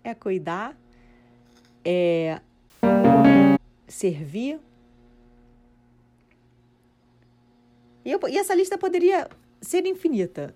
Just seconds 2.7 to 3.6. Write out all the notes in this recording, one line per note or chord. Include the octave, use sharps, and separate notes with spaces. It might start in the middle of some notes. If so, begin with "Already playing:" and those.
G3 A#3
C#3 A#3
A3
G#3 C#4
G3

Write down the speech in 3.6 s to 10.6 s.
servir. E, eu, e essa lista poderia ser infinita.